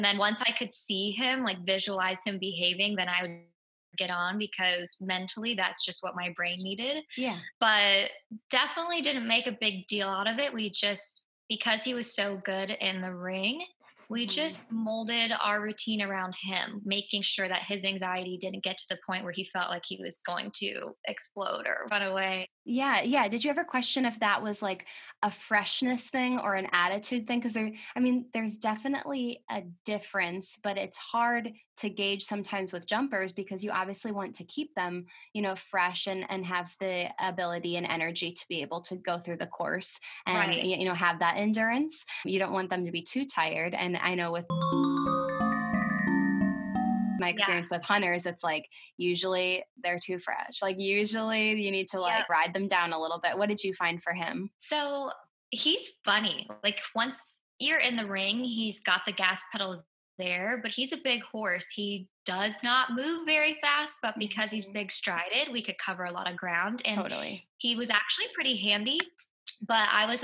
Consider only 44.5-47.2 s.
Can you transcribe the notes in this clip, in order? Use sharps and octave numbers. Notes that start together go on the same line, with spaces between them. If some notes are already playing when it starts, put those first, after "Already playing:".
Already playing: E3 C6
C#6
C#4
D6
D6
E3 D#6
A6
A3
A#6
G3 B6
A#6
A6
A#6
C#4
G3
A#3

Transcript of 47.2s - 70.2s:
my experience yeah. with hunters, it's like usually they're too fresh. Like usually you need to like yeah. ride them down a little bit. What did you find for him? So he's funny. Like once you're in the ring, he's got the gas pedal there, but he's a big horse. He does not move very fast, but because he's Mhm. big strided, we could cover a lot of ground. And Totally. he was actually pretty handy. But I was